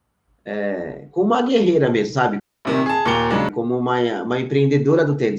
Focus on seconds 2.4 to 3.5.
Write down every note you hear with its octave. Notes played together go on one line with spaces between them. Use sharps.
A#1 C3 D#3
G#4 A5
D#2 A#2 A#4 A#5 C#7 G7
C#3 F#3 G#3 D4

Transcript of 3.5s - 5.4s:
Como uma, uma empreendedora do tênis.